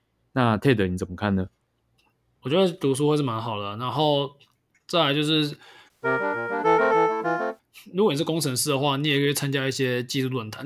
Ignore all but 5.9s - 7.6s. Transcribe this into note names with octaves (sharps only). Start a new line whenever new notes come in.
C3 A#4
G3 D4
A#2
G3 A#3 D4
E3 A4
A3 C4 A#4
E3 A4
A3 E4
E3 F4
A3 C4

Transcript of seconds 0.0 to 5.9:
那 Ted 你怎么看呢？我觉得读书会是蛮好的，然后再来就是，